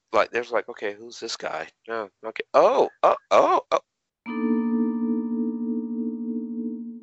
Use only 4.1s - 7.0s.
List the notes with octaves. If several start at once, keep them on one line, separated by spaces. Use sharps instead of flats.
A#3 B3 D4 D#4 A4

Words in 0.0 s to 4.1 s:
like there's like, okay, who's this guy? Oh, okay. Oh, oh, oh, oh.